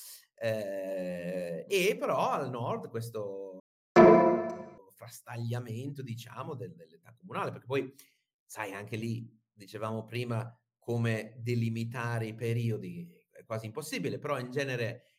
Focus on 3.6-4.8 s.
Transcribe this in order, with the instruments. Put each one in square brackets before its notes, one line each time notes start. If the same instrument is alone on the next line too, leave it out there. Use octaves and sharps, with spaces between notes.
[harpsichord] F3 A#3 E4